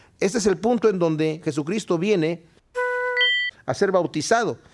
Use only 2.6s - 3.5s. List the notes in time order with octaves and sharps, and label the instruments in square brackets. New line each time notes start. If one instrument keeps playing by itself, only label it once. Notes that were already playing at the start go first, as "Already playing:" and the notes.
[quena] B4
[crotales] B6 G7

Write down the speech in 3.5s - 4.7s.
a ser bautizado.